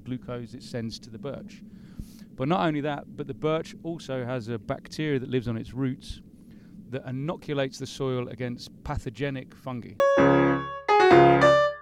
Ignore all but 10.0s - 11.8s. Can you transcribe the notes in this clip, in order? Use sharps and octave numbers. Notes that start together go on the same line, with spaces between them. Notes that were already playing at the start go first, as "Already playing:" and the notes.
Already playing: C#5
C#2 C#3 F3
G#4
F#4
C#2 C#3 F3 F4
D5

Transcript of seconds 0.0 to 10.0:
glucose it sends to the birch. But not only that, but the birch also has a bacteria that lives on its roots that inoculates the soil against pathogenic fungi.